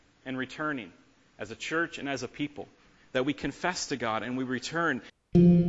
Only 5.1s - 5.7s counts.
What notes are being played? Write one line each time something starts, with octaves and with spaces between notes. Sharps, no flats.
F3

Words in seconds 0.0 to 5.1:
and returning as a church and as a people that we confess to God and we return.